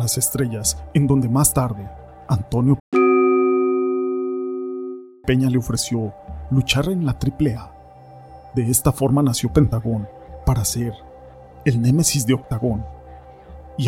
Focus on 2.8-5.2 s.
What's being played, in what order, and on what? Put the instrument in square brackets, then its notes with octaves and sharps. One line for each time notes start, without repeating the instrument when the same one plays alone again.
[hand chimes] C4 F#4 D#6 D7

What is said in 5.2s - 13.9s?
Peña le ofreció luchar en la AAA. De esta forma nació Pentagón para ser el némesis de Octagón. Y